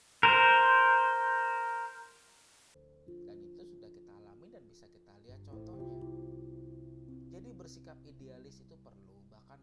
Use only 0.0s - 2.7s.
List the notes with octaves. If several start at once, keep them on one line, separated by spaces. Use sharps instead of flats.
A#4 C5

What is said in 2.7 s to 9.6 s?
Dan itu sudah kita alami dan bisa kita lihat contohnya. Jadi bersikap idealis itu perlu, bahkan